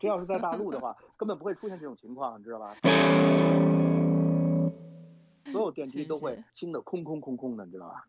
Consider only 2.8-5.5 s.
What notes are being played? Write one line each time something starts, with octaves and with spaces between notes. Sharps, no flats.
E2 G3 C#4 E4 A4 G#5